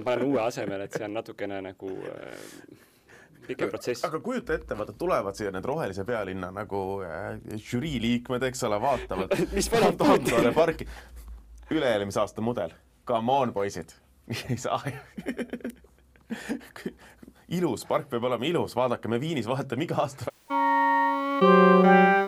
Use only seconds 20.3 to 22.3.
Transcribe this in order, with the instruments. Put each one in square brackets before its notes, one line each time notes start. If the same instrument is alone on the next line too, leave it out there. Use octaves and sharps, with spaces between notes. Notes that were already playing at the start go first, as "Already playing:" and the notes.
[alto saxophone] C#4 [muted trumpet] A#5
[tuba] F#3 [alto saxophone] G4 [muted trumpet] C5
[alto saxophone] G3 [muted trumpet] G4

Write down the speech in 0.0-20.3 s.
panen uue asemele, et see on natukene nagu äh, pikem protsess. aga kujuta ette, vaata tulevad siia need Rohelise pealinna nagu äh, žürii liikmed, eks ole, vaatavad mis vanad puud? Parki. üle-eelmise aasta mudel, come on poisid, ei saa. Ilus, park peab olema ilus, vaadake, me Viinis vahetame iga aasta